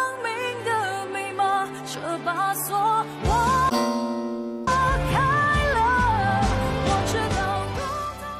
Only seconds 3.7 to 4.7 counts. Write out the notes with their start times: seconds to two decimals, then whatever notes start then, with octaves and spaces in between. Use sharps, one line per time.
3.71 A#2 B3 F4 A#4 E5